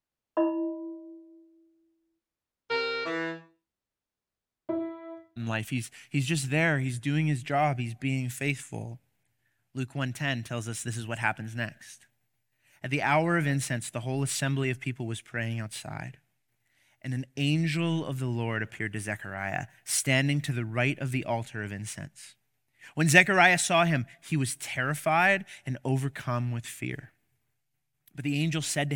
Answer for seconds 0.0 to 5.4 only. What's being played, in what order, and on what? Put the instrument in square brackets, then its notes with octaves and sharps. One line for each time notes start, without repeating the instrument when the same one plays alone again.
[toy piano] E4 D#5 B5
[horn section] C3 A#4
E3
[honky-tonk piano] E4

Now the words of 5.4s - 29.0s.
in life. He's, he's just there. He's doing his job. He's being faithful. Luke 1:10 tells us this is what happens next. At the hour of incense, the whole assembly of people was praying outside. And an angel of the Lord appeared to Zechariah, standing to the right of the altar of incense. When Zechariah saw him, he was terrified and overcome with fear. But the angel said to